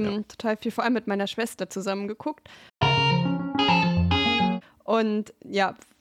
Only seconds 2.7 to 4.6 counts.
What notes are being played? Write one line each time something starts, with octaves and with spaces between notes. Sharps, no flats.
C#3 A#4
C#3
F3
C#4
C#4
C#4 G#4
F3 A4
F3
F2
C#4 G#4
A#3
F#3